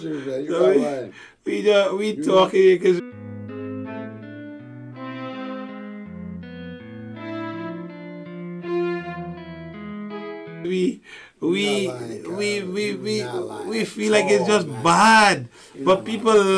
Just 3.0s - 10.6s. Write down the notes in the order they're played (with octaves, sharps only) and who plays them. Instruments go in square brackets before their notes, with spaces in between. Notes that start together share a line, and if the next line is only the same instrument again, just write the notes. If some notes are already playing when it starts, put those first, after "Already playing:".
Already playing: [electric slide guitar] B3
G#2
[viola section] G#3 [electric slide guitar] C4
[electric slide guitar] A2 [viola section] A3
[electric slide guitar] D4
B2
[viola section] C4 [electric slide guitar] E4
[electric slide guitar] G#3
G#3
F2
B3
A2
[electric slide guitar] D4 [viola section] E4
[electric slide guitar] F3
D4
F3
[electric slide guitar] F3 [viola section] F4
[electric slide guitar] E2
E4
G#3
[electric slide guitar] E4 [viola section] G#4
[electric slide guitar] E3